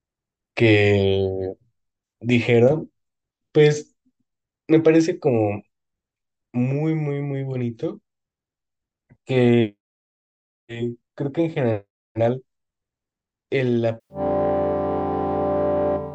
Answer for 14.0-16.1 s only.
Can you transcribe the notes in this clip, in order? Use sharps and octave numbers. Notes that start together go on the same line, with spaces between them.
F2 D3 G3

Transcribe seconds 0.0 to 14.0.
que dijeron, pues me parece como muy, muy, muy bonito que eh, creo que en general la